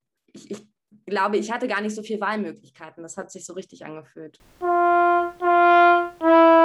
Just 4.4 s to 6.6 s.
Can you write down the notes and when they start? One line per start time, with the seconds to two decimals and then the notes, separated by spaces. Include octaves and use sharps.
4.63 F4
5.43 F4
6.24 E4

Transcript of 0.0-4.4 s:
ich, ich glaube, ich hatte gar nicht so viele Wahlmöglichkeiten. Das hat sich so richtig angefühlt.